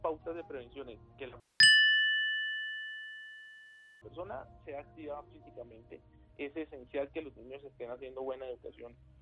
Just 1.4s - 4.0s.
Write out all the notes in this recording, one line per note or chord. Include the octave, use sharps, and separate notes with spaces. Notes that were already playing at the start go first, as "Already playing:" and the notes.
A6 F#7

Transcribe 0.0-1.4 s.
pautas de prevención, que la